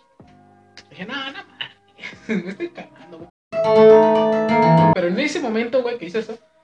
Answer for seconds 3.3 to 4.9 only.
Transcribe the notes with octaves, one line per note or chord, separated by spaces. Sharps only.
E5
A3
A3
D#4
B4
D5
E5
A#3
E3
G#2